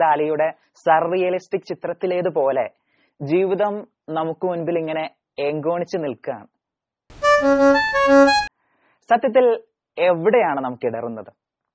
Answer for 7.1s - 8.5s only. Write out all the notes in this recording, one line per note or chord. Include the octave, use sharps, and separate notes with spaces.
D5
C#4
C#4
A5
C#5
C#4
G#5